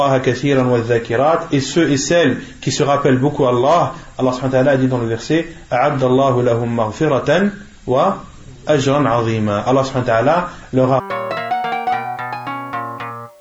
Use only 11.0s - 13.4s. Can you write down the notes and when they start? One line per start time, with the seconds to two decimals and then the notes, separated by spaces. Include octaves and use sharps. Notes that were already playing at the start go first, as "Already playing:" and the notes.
Already playing: G3
11.10 A#2 C#5
11.31 E5
11.37 A#3
11.51 F#5
11.64 A#3
11.72 G5
11.87 F#5
11.92 B2 G5
12.19 B2
12.32 G#5
12.47 C#4
12.73 A#2
13.00 A#2